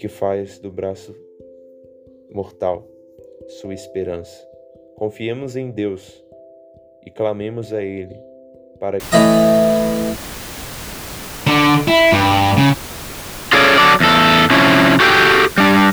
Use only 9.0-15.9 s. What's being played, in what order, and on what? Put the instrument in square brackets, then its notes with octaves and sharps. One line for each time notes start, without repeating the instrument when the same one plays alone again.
[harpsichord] A2 E3 E4 D#5 A#5 D#6
[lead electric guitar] D3
E4
G2
C#3
[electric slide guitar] C#4 F4 G#4 A4 C#5 D5
F#3 A4 D5
E2 A4
C3 F3 C#4 E4
F#4 G4 A4 F#5 G5
G3 D4